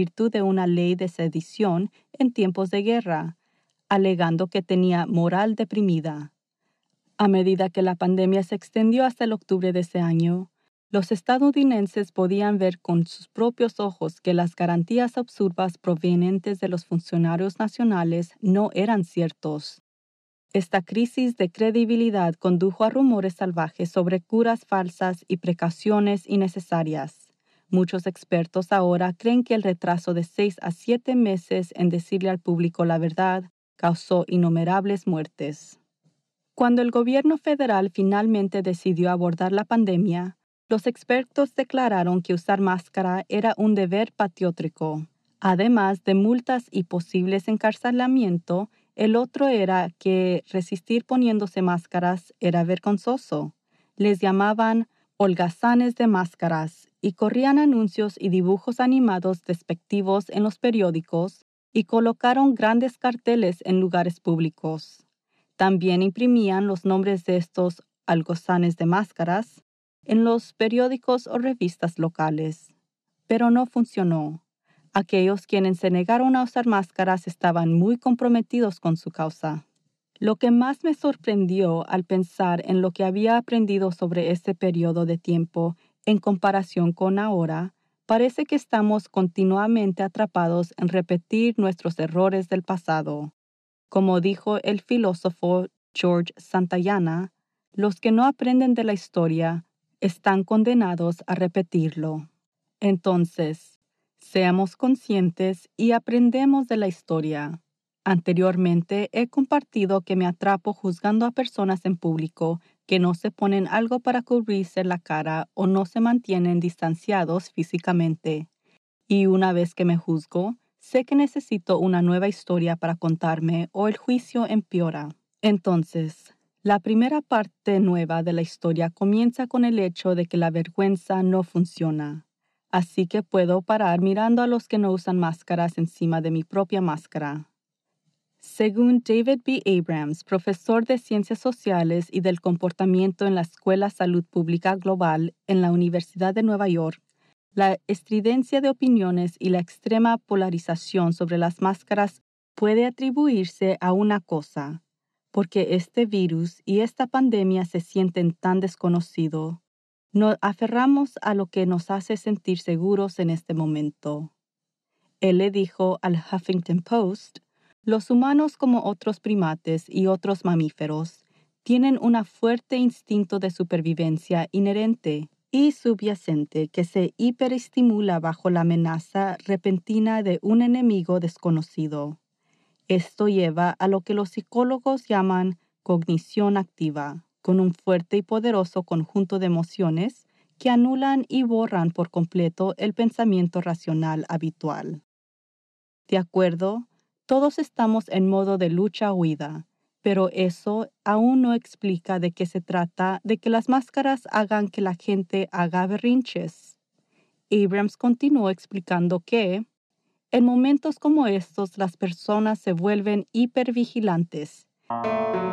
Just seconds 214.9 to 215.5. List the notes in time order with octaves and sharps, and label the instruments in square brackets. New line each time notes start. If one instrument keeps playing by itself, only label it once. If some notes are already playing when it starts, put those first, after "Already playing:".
Already playing: [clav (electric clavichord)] A#2
[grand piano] A3
F#3